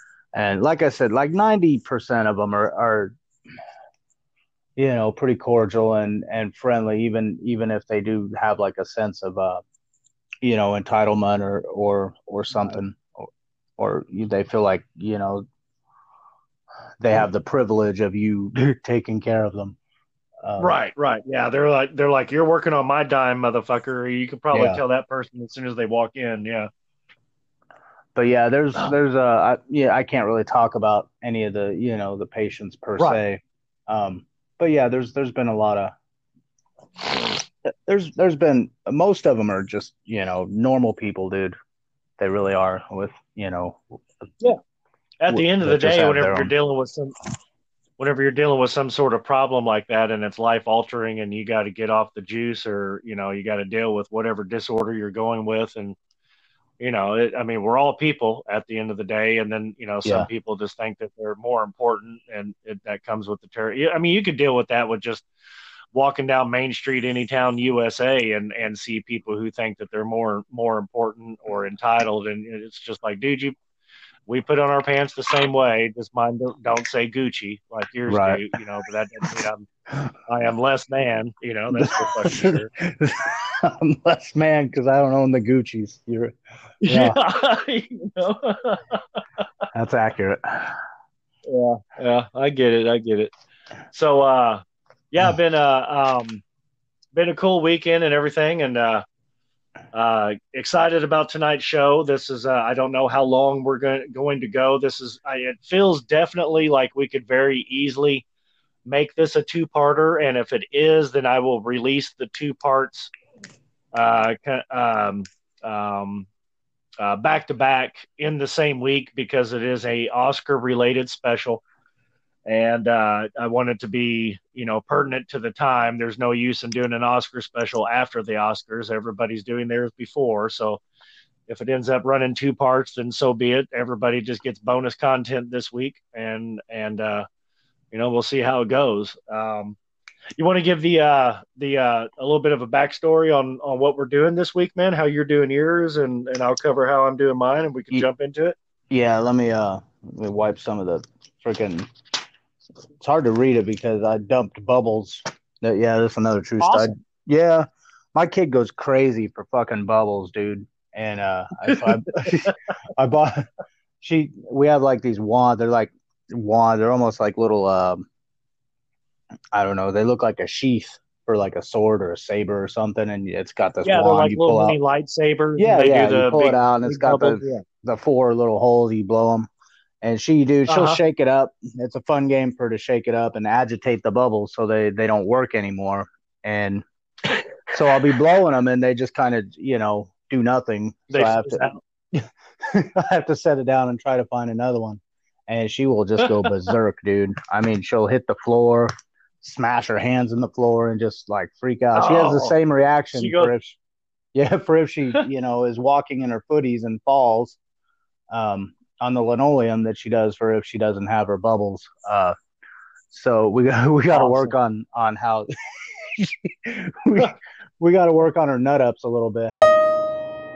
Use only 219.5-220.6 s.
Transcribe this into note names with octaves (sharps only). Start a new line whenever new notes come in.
D#5